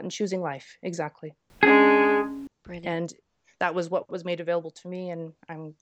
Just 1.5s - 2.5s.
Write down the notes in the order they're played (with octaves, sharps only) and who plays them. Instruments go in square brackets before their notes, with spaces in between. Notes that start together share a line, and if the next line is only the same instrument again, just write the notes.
[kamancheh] G#3 D4 [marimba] C#4 [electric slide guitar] G#4